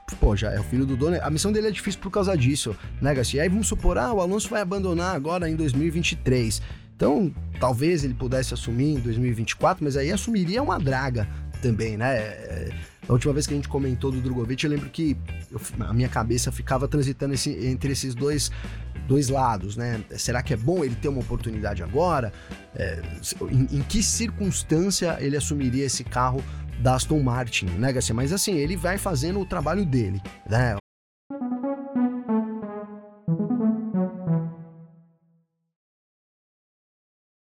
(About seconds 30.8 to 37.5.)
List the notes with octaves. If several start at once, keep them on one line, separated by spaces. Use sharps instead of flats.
C#4
B3
B3
C#4
B3
A3
G#3
E3
G#3
B3
A3
F#3
E3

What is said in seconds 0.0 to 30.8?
Pô, já é o filho do dono. A missão dele é difícil por causa disso, né, Garcia? Aí vamos supor, ah, o Alonso vai abandonar agora em 2023. Então, talvez ele pudesse assumir em 2024, mas aí assumiria uma draga também, né? É, a última vez que a gente comentou do Drogovic, eu lembro que eu, a minha cabeça ficava transitando esse, entre esses dois, dois lados, né? Será que é bom ele ter uma oportunidade agora? É, em, em, que circunstância ele assumiria esse carro da Aston Martin, né, Garcia? Mas assim, ele vai fazendo o trabalho dele, né?